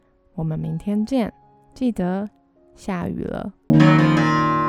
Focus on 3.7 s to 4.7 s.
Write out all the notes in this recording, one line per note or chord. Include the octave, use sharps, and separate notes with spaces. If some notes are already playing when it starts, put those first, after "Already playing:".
Already playing: D#3 A#3 C#4
F#2 F#3
F2 F3
A#2